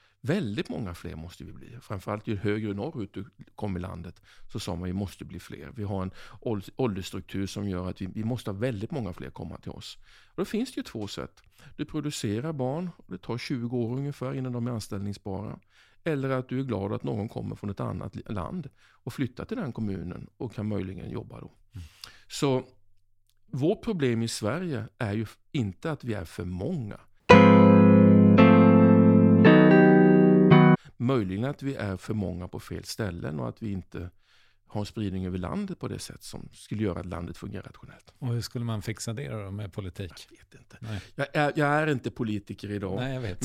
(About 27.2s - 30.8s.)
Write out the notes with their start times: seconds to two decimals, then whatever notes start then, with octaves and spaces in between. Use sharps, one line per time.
27.31 G#2 F3 G#3 C4 B4
28.38 G#2 F3 A3 C4
29.45 D#3 F#3 B3 D#4 A4
29.71 G4
30.51 D#3 F#3 B3 F#4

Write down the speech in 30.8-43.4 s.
Möjligen att vi är för många på fel ställen och att vi inte har en spridning över landet på det sätt som skulle göra att landet fungerar rationellt. Och hur skulle man fixa det då med politik? Jag vet inte. Jag är, jag är, inte politiker idag. Nej, jag vet.